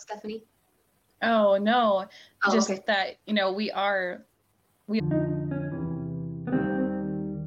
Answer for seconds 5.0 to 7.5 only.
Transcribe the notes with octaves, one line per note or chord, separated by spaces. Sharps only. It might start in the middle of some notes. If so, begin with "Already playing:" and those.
Already playing: F2 D3 F3
D#4
C#4
E2 C3 E3
B3
D#2 D#3 G3 C4